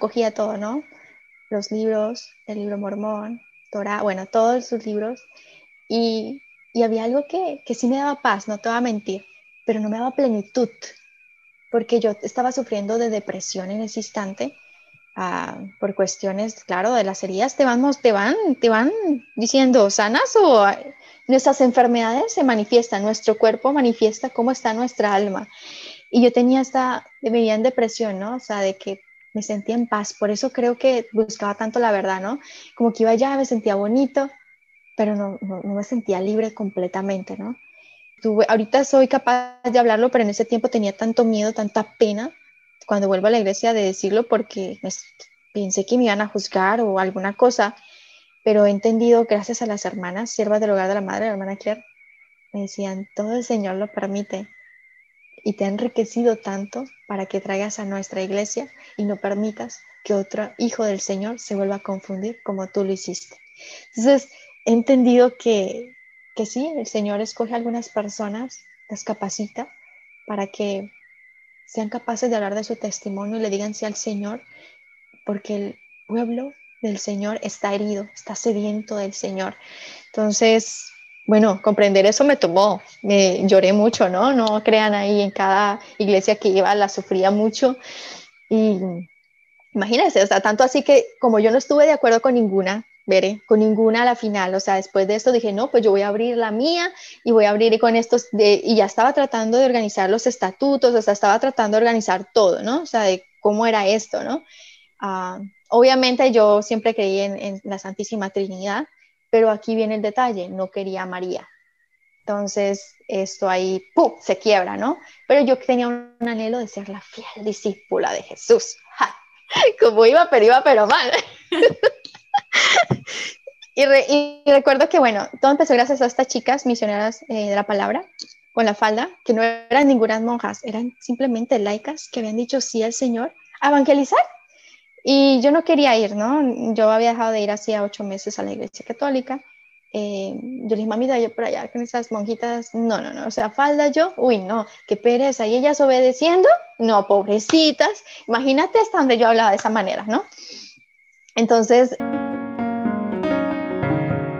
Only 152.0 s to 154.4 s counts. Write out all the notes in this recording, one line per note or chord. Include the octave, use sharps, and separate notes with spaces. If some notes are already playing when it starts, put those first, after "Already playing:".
Already playing: F#3 A#3 C#4
C#4
C#4
A#3
G#3
F#3
D#4
C#4
D#4
F#3
C#3
D#3
C#3